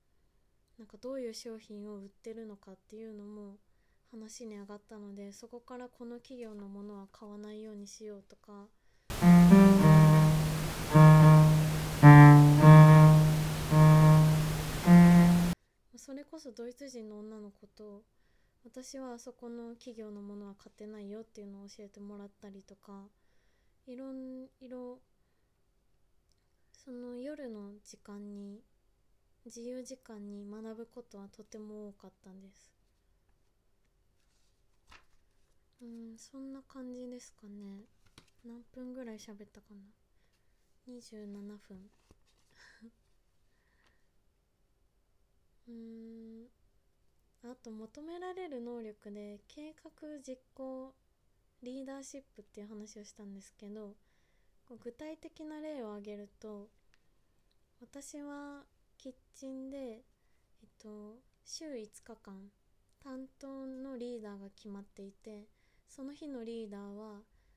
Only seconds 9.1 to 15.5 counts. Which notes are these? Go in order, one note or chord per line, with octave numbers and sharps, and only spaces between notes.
F3
G3
D#3
D#3
D3
D#3
D#3
F3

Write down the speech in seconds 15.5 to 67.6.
それこそドイツ人の女の子と私はあそこの企業のものは買ってないよっていうのを教えてもらったりとかいろいろその夜の時間に自由時間に学ぶことはとても多かったんです。うんそんな感じですかね。何分ぐらい喋ったかな？27分。うんあと求められる能力で計画実行リーダーシップっていう話をしたんですけど具体的な例を挙げると私はキッチンで、え っと、週5日間 担当のリーダーが決まっていてその日のリーダーは、